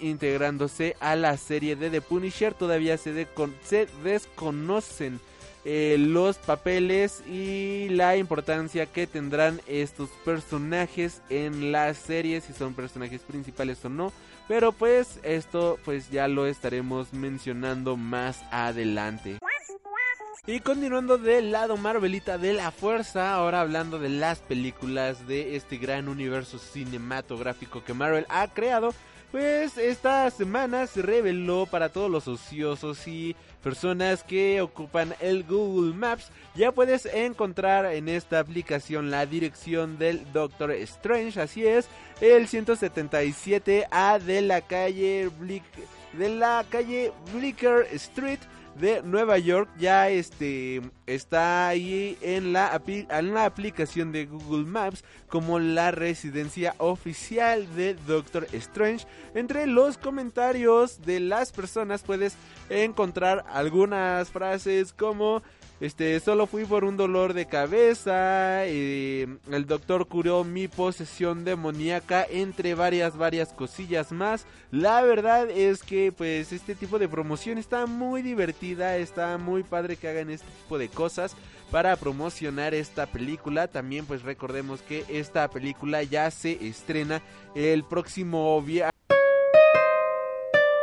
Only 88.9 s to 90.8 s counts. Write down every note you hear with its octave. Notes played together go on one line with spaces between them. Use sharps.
C#5
D#5
C5
D5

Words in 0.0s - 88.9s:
integrándose a la serie de The Punisher. Todavía se, desconocen eh, los papeles y la importancia que tendrán estos personajes en la serie, si son personajes principales o no. Pero pues esto pues ya lo estaremos mencionando más adelante. Y continuando del lado Marvelita de la fuerza, ahora hablando de las películas de este gran universo cinematográfico que Marvel ha creado, Pues esta semana se reveló para todos los ociosos y personas que ocupan el Google Maps. Ya puedes encontrar en esta aplicación la dirección del Doctor Strange. Así es, el 177A de la calle Blick, de la calle Blicker Street de Nueva York ya este está ahí en la, en la aplicación de Google Maps como la residencia oficial de Doctor Strange. Entre los comentarios de las personas puedes encontrar algunas frases como este, solo fui por un dolor de cabeza. el doctor curó mi posesión demoníaca. Entre varias, varias cosillas más. La verdad es que, pues, este tipo de promoción está muy divertida. Está muy padre que hagan este tipo de cosas para promocionar esta película. También pues recordemos que esta película ya se estrena el próximo viernes.